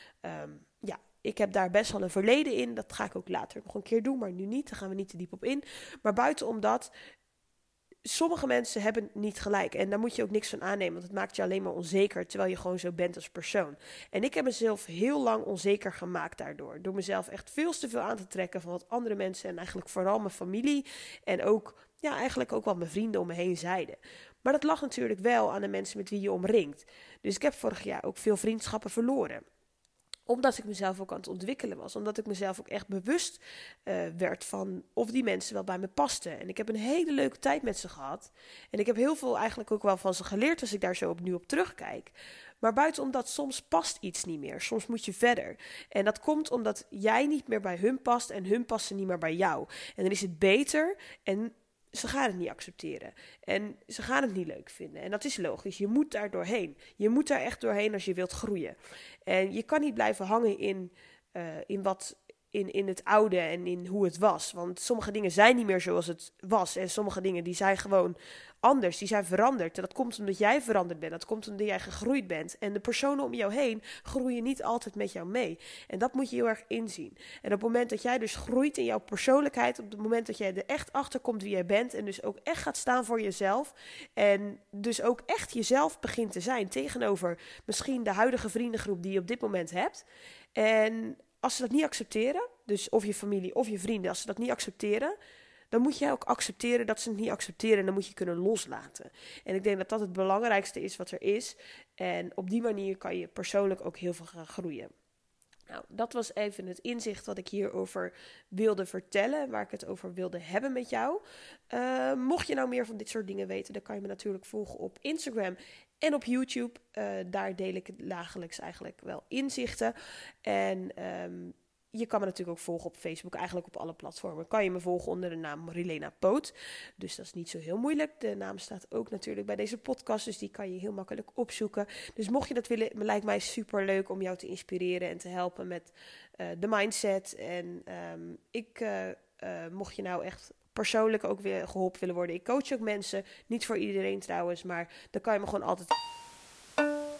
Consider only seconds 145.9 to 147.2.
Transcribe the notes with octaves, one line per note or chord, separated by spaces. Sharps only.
A#5
D4